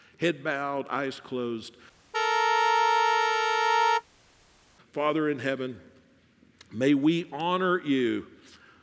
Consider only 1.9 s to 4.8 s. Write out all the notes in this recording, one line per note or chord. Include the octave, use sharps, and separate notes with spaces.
A4 A#4 A#5